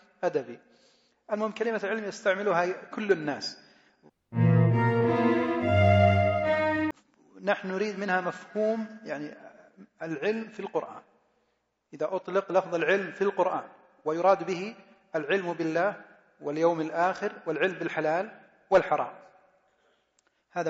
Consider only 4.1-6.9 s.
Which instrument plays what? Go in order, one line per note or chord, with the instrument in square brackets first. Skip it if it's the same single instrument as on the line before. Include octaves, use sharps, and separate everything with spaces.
[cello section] A#2 A#3 [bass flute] E3
[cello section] B2 A#4 [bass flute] A#3
[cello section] B3 E4 F4
[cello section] G2 F5 [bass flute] D#5
[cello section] D#4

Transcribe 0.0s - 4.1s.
أدبي. المهم كلمة علم يستعملها كل الناس.